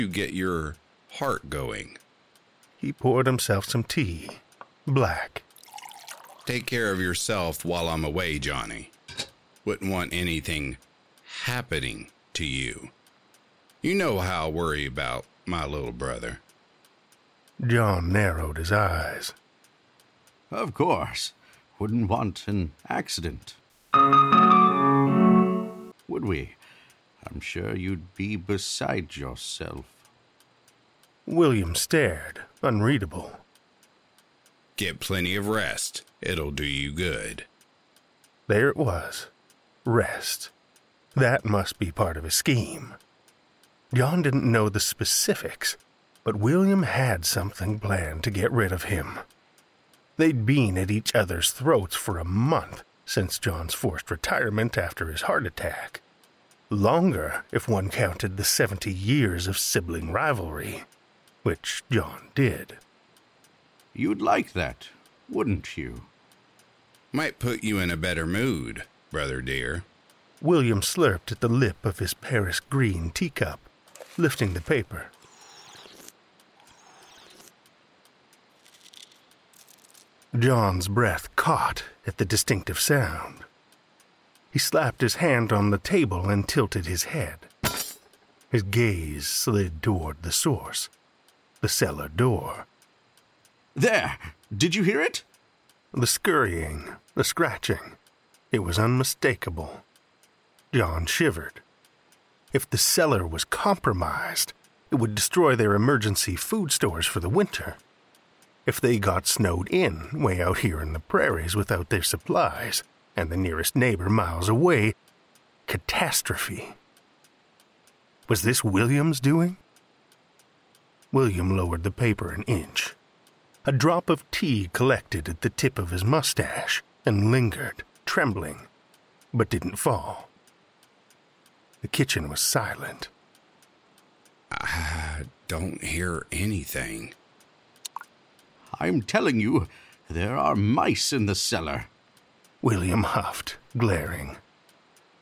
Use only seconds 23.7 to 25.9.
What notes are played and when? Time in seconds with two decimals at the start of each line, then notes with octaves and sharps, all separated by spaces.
23.94 C#3 D#6
24.13 D#6
24.32 F#3 A3 D#6
24.43 D#6
24.50 D6
24.69 C#3
25.07 F#3 A3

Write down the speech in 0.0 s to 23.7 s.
you get your heart going. He poured himself some tea, black. Take care of yourself while I'm away, Johnny. Wouldn't want anything happening to you. You know how I worry about my little brother. John narrowed his eyes. Of course. Wouldn't want an accident,